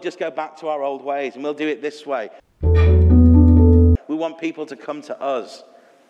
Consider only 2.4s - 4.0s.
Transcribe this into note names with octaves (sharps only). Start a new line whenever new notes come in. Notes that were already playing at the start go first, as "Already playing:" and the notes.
E2 A4
F#3
B3
D4
A4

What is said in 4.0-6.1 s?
We want people to come to us.